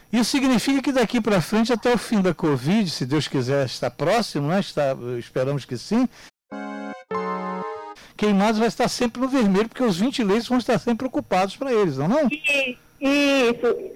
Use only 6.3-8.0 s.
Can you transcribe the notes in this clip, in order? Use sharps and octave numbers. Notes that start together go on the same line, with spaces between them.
G#3 C#4 C5 F#5
F#3 D#4 G#4 A4 C6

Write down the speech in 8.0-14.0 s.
Queimados vai estar sempre no vermelho, porque os 20 leitos vão estar sempre ocupados para eles, não não? Isso,